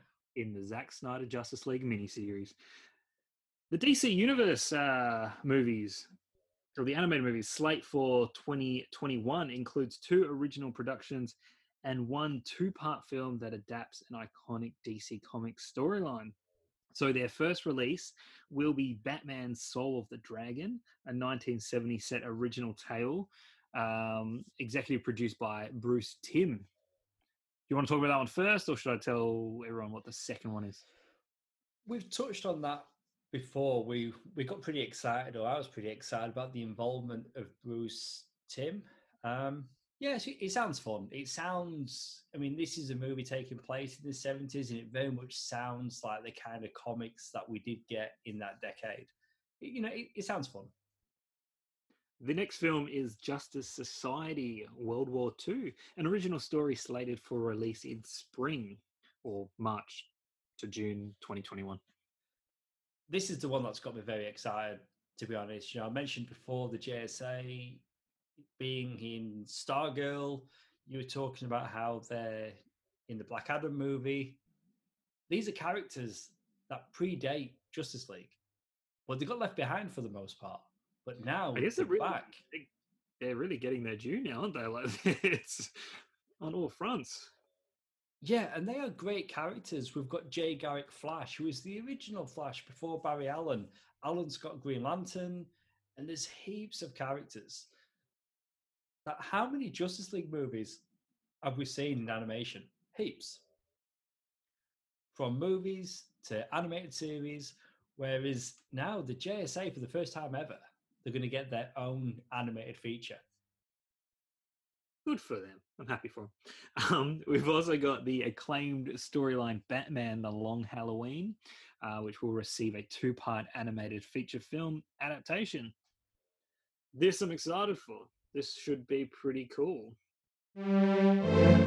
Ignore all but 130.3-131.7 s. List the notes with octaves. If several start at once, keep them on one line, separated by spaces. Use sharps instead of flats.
G3
F#2 E3 A3 C5